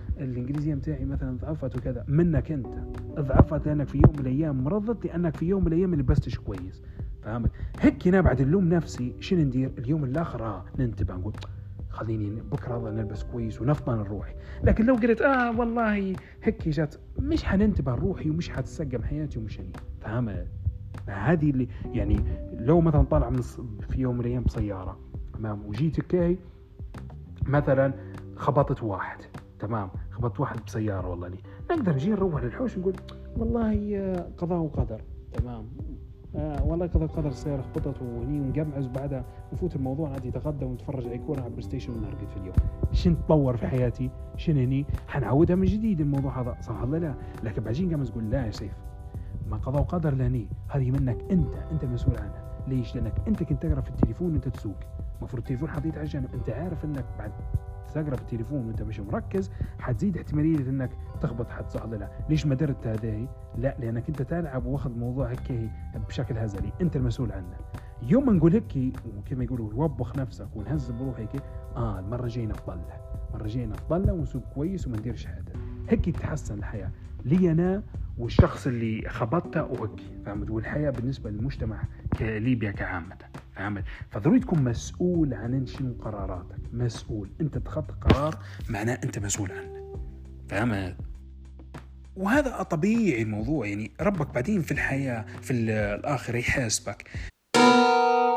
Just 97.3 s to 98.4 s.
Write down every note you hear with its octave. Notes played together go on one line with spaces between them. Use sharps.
B3 A#4